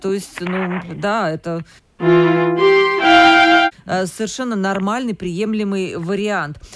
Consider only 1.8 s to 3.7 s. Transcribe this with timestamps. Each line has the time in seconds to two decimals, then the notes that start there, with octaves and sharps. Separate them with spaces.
2.02 E3 F4
2.58 G4 C6
3.00 E4 F5 G5